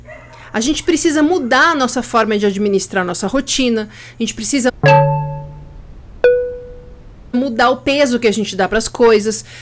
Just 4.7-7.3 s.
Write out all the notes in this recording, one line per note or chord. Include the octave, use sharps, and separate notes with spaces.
D3 C#5 A5
B4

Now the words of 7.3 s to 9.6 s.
mudar o peso que a gente dá para as coisas,